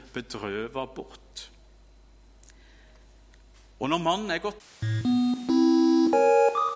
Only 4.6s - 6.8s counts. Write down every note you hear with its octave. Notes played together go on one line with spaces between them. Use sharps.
A2
B3
C4 E4
A#4 C#5 G#5
D6 D#6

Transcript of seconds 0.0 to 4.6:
bedrøva bort. Og når mannen er gått